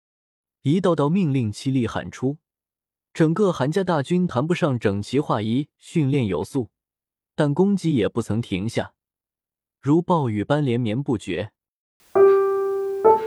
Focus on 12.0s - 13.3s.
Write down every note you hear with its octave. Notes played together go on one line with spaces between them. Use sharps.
G4
A4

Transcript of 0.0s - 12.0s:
一道道命令凄厉喊出，整个韩家大军谈不上整齐划一、训练有素，但攻击也不曾停下。如暴雨般连绵不绝。